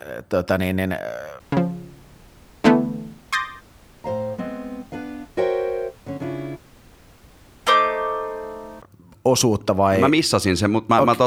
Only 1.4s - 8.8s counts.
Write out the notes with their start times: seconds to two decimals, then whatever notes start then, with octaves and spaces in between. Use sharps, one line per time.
1.52 C#3 F3
2.64 D3 E3 A3 B3
3.33 C6 D6 D#6 G6 A6 A#6
4.04 A2 C5 F5 A#5
4.38 G#3 B3 C4
4.92 B3 D4 B4 F5
5.37 F#4 A#4 C5 C#5 E5 G5
6.06 D3 C#4
6.20 C#3 C#4 D4 E4 F4
7.67 A3 D#4 C5 D6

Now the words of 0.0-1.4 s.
tota niin, niin, äh,